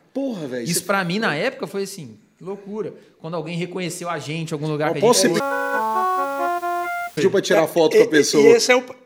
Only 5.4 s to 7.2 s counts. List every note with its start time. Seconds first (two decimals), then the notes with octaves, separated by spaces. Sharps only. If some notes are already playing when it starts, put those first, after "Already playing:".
Already playing: C#4
5.51 B4
5.73 A3
5.95 F#4
6.17 C#4
6.39 F4
6.62 F4
6.83 F5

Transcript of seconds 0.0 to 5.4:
Porra, velho. Isso você- pra mim, na época, foi assim, loucura. Quando alguém reconheceu a gente em algum lugar que a Aposto que gente você foi.